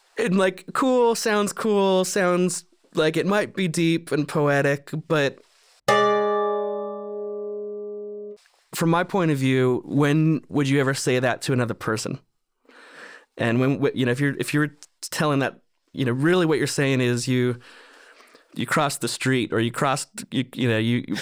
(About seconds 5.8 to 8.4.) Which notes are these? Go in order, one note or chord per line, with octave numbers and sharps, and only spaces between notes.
G#3 D5